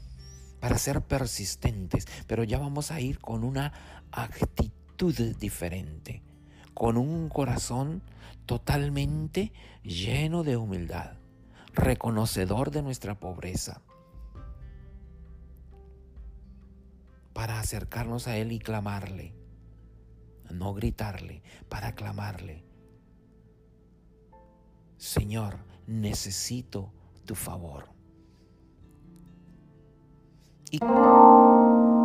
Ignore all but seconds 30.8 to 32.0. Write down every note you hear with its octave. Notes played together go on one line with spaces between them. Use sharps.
A#3
C4
D4
D#4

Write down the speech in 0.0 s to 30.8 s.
para ser persistentes, pero ya vamos a ir con una actitud diferente, con un corazón totalmente lleno de humildad, reconocedor de nuestra pobreza, para acercarnos a Él y clamarle, no gritarle, para clamarle. Señor, necesito tu favor. Y